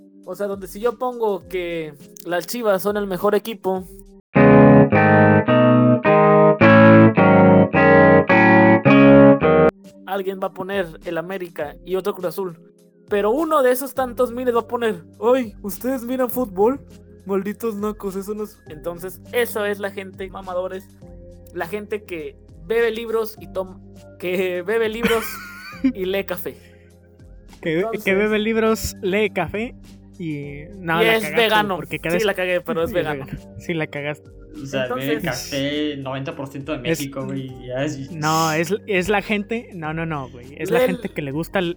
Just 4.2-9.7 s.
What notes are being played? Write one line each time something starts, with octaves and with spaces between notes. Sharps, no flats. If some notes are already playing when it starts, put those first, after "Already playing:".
E2 C#3 G#3 B3
G#2 D#3 A3
B2 A3 D#4
D#3 G#3 D#4
A2 E3 A3 C#4 E4
G#2 D#3 F#3 C#4
F#2 D#3 G#3 C#4
A2 F#3 C#4
C#3 G#3 C#4
E2 D#3 F#3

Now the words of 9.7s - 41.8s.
alguien va a poner el América y otro Cruz Azul. Pero uno de esos tantos miles va a poner, ¡ay! ¿Ustedes miran fútbol? Malditos nacos, eso no es. Entonces, eso es la gente, mamadores la gente que bebe libros y toma. que bebe libros y lee café. Que, bebe libros, lee café y. No, y es vegano. Porque sí, la cagué, pero es vegano. Sí, la cagaste. O sea, bebe café 90% de México, güey. No, es, es la gente. No, no, no, güey. Es la gente que le gusta